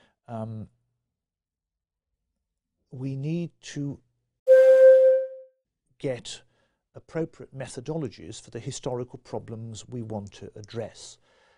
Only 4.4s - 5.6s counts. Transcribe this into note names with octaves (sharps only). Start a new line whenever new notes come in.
C5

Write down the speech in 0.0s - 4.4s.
um, we need to